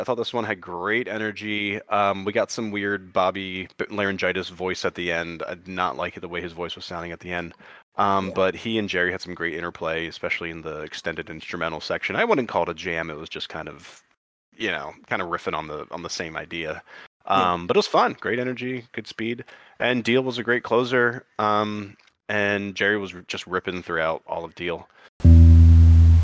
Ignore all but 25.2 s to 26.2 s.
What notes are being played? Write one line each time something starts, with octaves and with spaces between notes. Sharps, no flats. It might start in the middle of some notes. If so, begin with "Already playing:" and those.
E2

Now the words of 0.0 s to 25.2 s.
I thought this one had great energy. Um, we got some weird Bobby laryngitis voice at the end. I did not like it, the way his voice was sounding at the end. Um, yeah. But he and Jerry had some great interplay, especially in the extended instrumental section. I wouldn't call it a jam. It was just kind of, you know, kind of riffing on the on the same idea. Um, yeah. But it was fun. Great energy, good speed, and Deal was a great closer. Um, and Jerry was just ripping throughout all of Deal.